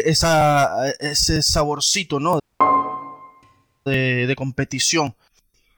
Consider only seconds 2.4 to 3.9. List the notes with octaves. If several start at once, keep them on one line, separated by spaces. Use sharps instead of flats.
C6